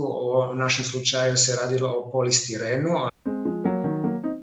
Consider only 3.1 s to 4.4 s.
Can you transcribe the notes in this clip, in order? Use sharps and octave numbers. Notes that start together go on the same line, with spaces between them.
G#3 C4
F3 G#3
F#3 A#3
D#3 F#3
F#3 A#3
C4 D#4